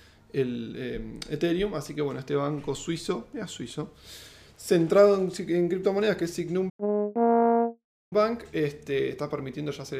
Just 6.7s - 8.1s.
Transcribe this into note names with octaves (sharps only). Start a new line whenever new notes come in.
G#3
A#3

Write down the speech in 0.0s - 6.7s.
el eh, Ethereum. Así que bueno, este banco suizo, ya suizo, centrado en, criptomonedas que es Signum